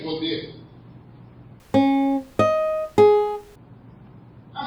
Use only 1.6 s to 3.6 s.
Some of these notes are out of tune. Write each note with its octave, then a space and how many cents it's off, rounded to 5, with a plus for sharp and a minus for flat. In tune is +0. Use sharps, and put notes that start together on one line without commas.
C#4 -20
D#5 +10
G#4 +10